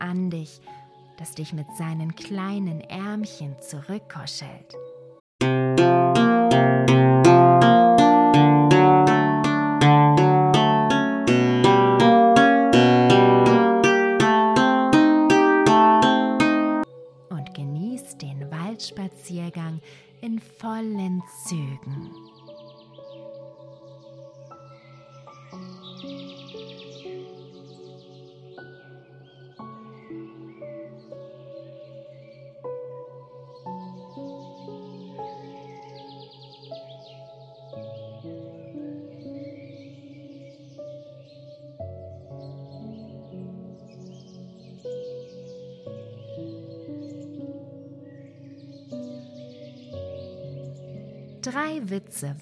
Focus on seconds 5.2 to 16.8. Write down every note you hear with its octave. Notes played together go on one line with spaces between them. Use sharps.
C3
F3
A#3
C3
C3
F3
A#3
D4
D3
F#3
A3
D4
D3
F#3
A3
C#4
B2
G3
A#3
C#4
B2
G3
A#3
G4
A3
C4
D#4
G4
A3
C4
D#4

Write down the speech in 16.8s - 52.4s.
und genießt den Waldspaziergang in vollen Zügen. Witze